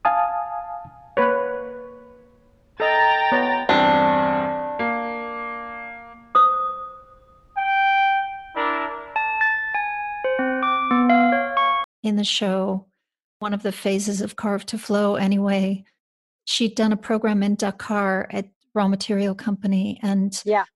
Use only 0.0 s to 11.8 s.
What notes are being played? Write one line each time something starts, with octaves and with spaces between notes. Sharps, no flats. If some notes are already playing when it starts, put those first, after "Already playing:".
F5 G#5 A5 D#6
A#3 B4 C#5
A4 D#5 G5 A#5 A6
B3 C#5
E2 G2 C4 D4
A#3
C5 D#6
G5
D4 E4 A#4
A5
A6
G#5
C5
C4
D6
B3
F5
C#5
C#6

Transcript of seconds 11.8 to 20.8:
in the show, one of the phases of Carve to Flow anyway, she'd done a program in Dakar at raw material company. And yeah.